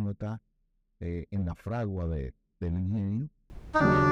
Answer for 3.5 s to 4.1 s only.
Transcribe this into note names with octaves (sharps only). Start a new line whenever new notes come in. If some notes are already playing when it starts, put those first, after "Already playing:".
D#4
D#2 C#3 F#3 D4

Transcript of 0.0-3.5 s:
no está eh, en la fragua de, del ingenio,